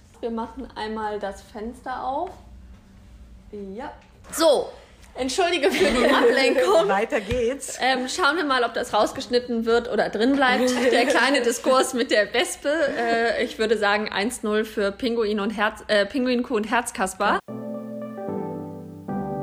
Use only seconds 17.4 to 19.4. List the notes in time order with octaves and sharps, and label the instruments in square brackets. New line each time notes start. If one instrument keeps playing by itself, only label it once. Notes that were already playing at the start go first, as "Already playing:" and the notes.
[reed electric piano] B2 A3 C4 D5
D5
D5
G4
G2 E3 B3 D4 A4
D2 C3 G3 B3 D4 G4